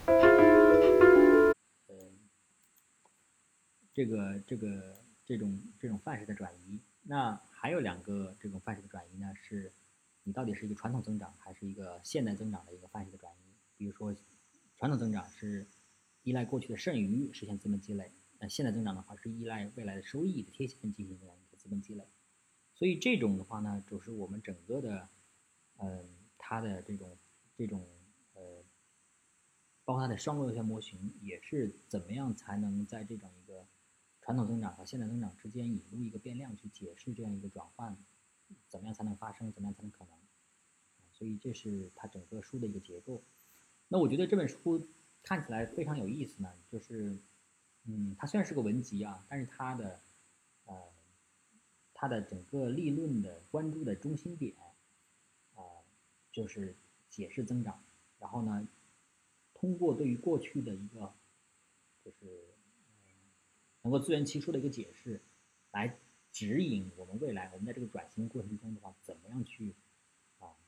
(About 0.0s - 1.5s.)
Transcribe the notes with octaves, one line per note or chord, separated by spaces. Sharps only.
E4 C5
F4 G#4
D#4 E4
G#4
B4
F#4
F4 F#4
D4
A4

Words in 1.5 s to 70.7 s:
呃，这个这个这种这种范式的转移，那还有两个这种范式的转移呢，是你到底是一个传统增长还是一个现代增长的一个范式的转移？比如说，传统增长是。依赖过去的剩余实现资本积累，那现在增长的话是依赖未来的收益的贴现进行这样一个资本积累，所以这种的话呢，就是我们整个的，嗯，它的这种这种呃，包括它的双螺旋模型，也是怎么样才能在这种一个传统增长和现代增长之间引入一个变量去解释这样一个转换，怎么样才能发生，怎么样才能可能？所以这是它整个书的一个结构。那我觉得这本书。看起来非常有意思呢，就是，嗯，它虽然是个文集啊，但是它的，呃，它的整个立论的关注的中心点，啊，就是解释增长，然后呢，通过对于过去的一个，就是，能够自圆其说的一个解释，来指引我们未来，我们在这个转型过程中的话，怎么样去，